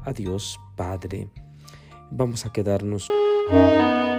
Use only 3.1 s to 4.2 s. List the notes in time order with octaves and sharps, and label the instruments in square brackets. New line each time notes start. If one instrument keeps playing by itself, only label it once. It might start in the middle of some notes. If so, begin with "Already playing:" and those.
Already playing: [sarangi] G#4
[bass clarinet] F#2 [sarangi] D#4
[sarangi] B3